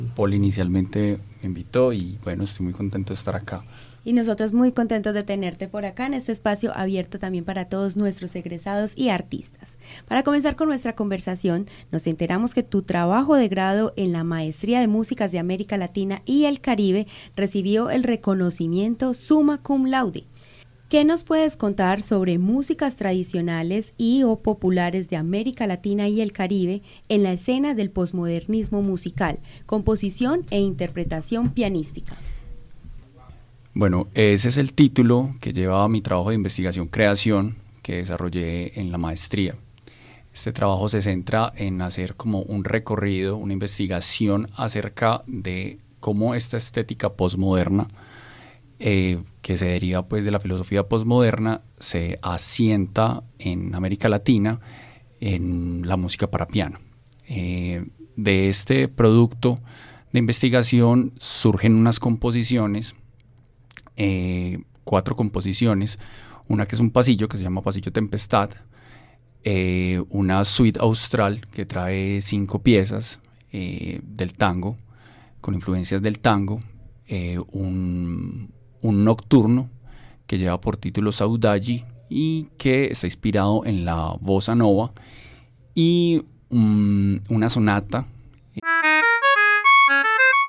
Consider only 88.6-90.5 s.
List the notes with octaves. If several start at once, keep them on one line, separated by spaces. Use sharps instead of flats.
E4
D#4
A#4
C#5
G#4
C#6
C#4
A4
C5
C#6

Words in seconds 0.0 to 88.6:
Paul inicialmente me invitó y bueno, estoy muy contento de estar acá. Y nosotros muy contentos de tenerte por acá en este espacio abierto también para todos nuestros egresados y artistas. Para comenzar con nuestra conversación, nos enteramos que tu trabajo de grado en la Maestría de Músicas de América Latina y el Caribe recibió el reconocimiento Summa Cum Laude. ¿Qué nos puedes contar sobre músicas tradicionales y o populares de América Latina y el Caribe en la escena del posmodernismo musical, composición e interpretación pianística? Bueno, ese es el título que lleva mi trabajo de investigación-creación que desarrollé en la maestría. Este trabajo se centra en hacer como un recorrido, una investigación acerca de cómo esta estética postmoderna, eh, que se deriva pues de la filosofía postmoderna, se asienta en América Latina en la música para piano. Eh, de este producto de investigación surgen unas composiciones eh, cuatro composiciones, una que es un pasillo que se llama Pasillo Tempestad, una suite austral que trae cinco piezas del tango, con influencias del tango, un, nocturno que lleva por título Saudagi y que está inspirado en la bossa nova, y una sonata